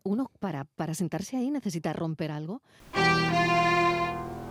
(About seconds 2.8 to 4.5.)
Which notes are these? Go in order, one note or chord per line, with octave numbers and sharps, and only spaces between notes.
E1 E2 E3 G3 G4
F4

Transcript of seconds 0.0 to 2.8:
uno para, para sentarse ahí necesita romper algo.